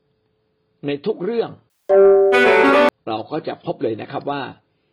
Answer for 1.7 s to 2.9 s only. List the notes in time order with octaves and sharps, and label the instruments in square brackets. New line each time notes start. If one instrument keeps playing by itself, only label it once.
[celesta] G4 D5 F#5
[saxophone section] B3
F#3 A3
C#4
B3 D4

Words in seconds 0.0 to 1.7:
ในทุกเรื่อง